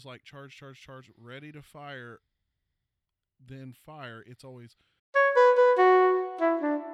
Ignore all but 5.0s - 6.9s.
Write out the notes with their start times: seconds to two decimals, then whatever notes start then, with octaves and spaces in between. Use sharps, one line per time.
5.15 C#5
5.36 B4
5.57 B4
5.78 F#4
6.41 E4
6.61 D4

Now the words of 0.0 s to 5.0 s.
like charge, charge, charge, ready to fire, then fire, it's always